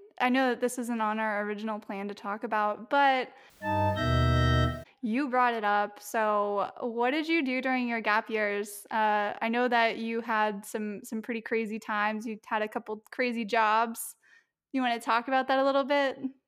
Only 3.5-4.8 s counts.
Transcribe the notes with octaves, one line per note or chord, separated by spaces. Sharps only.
G2 D#4 A5
D#2 B2 D#3 E5 G6 A#6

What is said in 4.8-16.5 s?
you brought it up. So, what did you do during your gap years? Uh, I know that you had some some pretty crazy times. You had a couple crazy jobs. You want to talk about that a little bit?